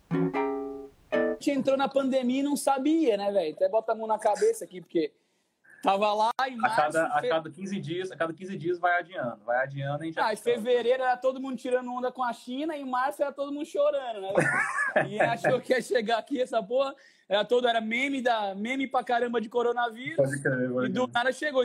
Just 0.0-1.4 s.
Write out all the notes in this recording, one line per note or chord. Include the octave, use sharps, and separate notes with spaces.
E3 F3 C#4 F#4
C#4 G4 G#4 E5 G5 A#5
B3 E4 A4 D5 D#5